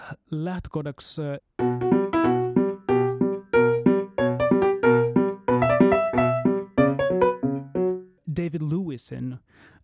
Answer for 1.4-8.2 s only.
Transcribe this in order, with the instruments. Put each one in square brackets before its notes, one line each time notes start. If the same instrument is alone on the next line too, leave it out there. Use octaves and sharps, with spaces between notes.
[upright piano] B2 F#4
F#4
G3
E4
B2 F#4
G3
B2 G4
G3
B2 A#4
G3
B2 C#5
D5
G3
G4
B2 A#4
G3
B2 B4
E5
D5
G3
E5
B2 E5
G3
C#3 D5
C#5
F#3
B4
C#3
F#3